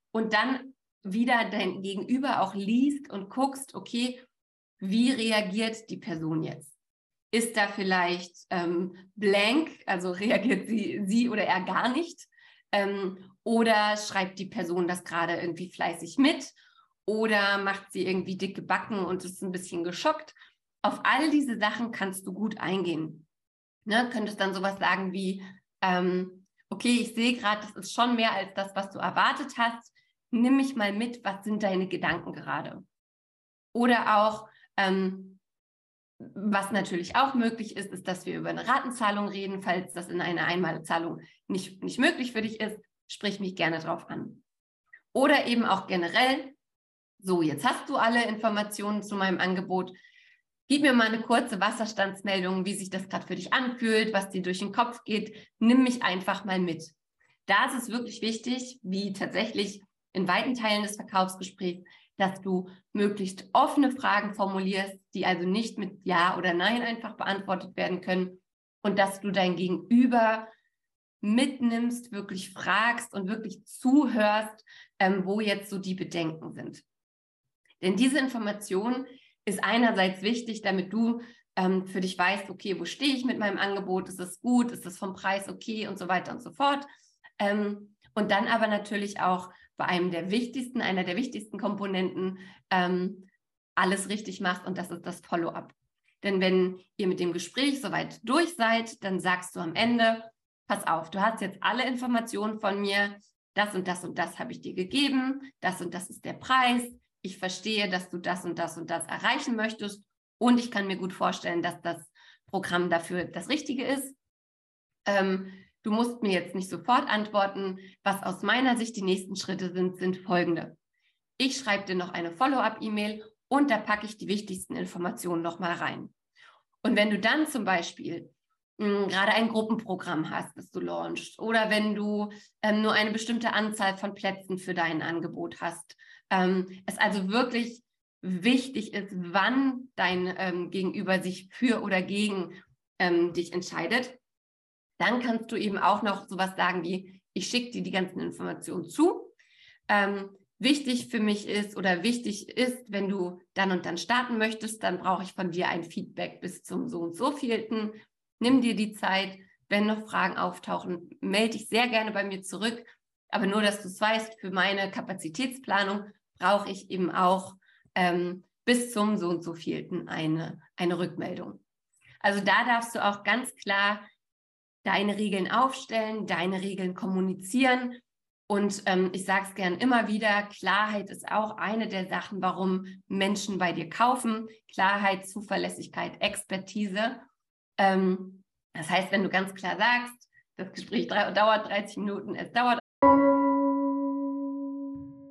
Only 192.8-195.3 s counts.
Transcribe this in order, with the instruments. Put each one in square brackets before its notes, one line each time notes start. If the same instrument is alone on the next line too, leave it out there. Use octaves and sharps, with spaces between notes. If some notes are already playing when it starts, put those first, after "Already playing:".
[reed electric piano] C#4 C#5 B5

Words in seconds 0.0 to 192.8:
und dann wieder dein Gegenüber auch liest und guckst, okay, wie reagiert die Person jetzt? Ist da vielleicht ähm, blank, also reagiert sie, sie oder er gar nicht? Ähm, oder schreibt die Person das gerade irgendwie fleißig mit oder macht sie irgendwie dicke Backen und ist ein bisschen geschockt. Auf all diese Sachen kannst du gut eingehen. Ne? Könntest dann sowas sagen wie, ähm, okay, ich sehe gerade, das ist schon mehr als das, was du erwartet hast. Nimm mich mal mit, was sind deine Gedanken gerade? Oder auch, ähm, was natürlich auch möglich ist, ist, dass wir über eine Ratenzahlung reden. Falls das in einer Einmalzahlung nicht, nicht möglich für dich ist, sprich mich gerne drauf an. Oder eben auch generell, so, jetzt hast du alle Informationen zu meinem Angebot. Gib mir mal eine kurze Wasserstandsmeldung, wie sich das gerade für dich anfühlt, was dir durch den Kopf geht. Nimm mich einfach mal mit. Da ist es wirklich wichtig, wie tatsächlich in weiten Teilen des Verkaufsgesprächs, dass du möglichst offene Fragen formulierst, die also nicht mit Ja oder Nein einfach beantwortet werden können und dass du dein Gegenüber mitnimmst, wirklich fragst und wirklich zuhörst, ähm, wo jetzt so die Bedenken sind. Denn diese Information ist einerseits wichtig, damit du ähm, für dich weißt, okay, wo stehe ich mit meinem Angebot? Ist es gut? Ist es vom Preis okay? Und so weiter und so fort. Ähm, und dann aber natürlich auch bei einem der wichtigsten, einer der wichtigsten Komponenten, ähm, alles richtig machst und das ist das Follow-up. Denn wenn ihr mit dem Gespräch soweit durch seid, dann sagst du am Ende, pass auf, du hast jetzt alle Informationen von mir, das und das und das habe ich dir gegeben, das und das ist der Preis, ich verstehe, dass du das und das und das erreichen möchtest und ich kann mir gut vorstellen, dass das Programm dafür das Richtige ist. Ähm, Du musst mir jetzt nicht sofort antworten. Was aus meiner Sicht die nächsten Schritte sind, sind folgende. Ich schreibe dir noch eine Follow-up-E-Mail und da packe ich die wichtigsten Informationen nochmal rein. Und wenn du dann zum Beispiel hm, gerade ein Gruppenprogramm hast, das du launchst, oder wenn du ähm, nur eine bestimmte Anzahl von Plätzen für dein Angebot hast, ähm, es also wirklich wichtig ist, wann dein ähm, Gegenüber sich für oder gegen ähm, dich entscheidet, dann kannst du eben auch noch sowas sagen wie, ich schicke dir die ganzen Informationen zu. Ähm, wichtig für mich ist oder wichtig ist, wenn du dann und dann starten möchtest, dann brauche ich von dir ein Feedback bis zum so und so vielten. Nimm dir die Zeit. Wenn noch Fragen auftauchen, melde dich sehr gerne bei mir zurück. Aber nur, dass du es weißt, für meine Kapazitätsplanung brauche ich eben auch ähm, bis zum so und so vielten eine, eine Rückmeldung. Also da darfst du auch ganz klar deine Regeln aufstellen, deine Regeln kommunizieren. Und ähm, ich sage es gern immer wieder, Klarheit ist auch eine der Sachen, warum Menschen bei dir kaufen. Klarheit, Zuverlässigkeit, Expertise. Ähm, das heißt, wenn du ganz klar sagst, das Gespräch dauert 30 Minuten, es dauert